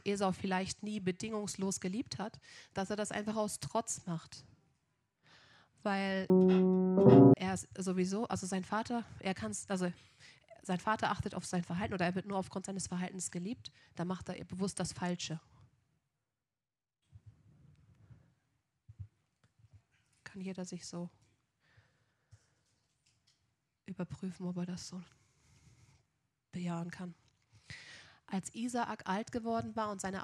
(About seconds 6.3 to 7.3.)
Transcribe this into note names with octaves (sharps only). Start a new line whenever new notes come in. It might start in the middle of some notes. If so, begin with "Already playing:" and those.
Already playing: F#3
G3
B2
C#3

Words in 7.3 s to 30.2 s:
er sowieso, also sein Vater, er kann es, also sein Vater achtet auf sein Verhalten oder er wird nur aufgrund seines Verhaltens geliebt, dann macht er bewusst das Falsche. Kann jeder sich so überprüfen, ob er das so bejahen kann. Als Isaak alt geworden war und seine